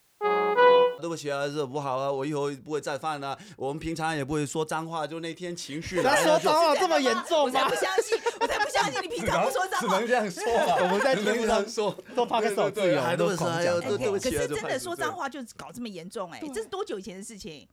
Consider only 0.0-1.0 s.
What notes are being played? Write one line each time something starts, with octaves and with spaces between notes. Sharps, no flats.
G#2 F#3 G#4
F2 C#3 F#3 B4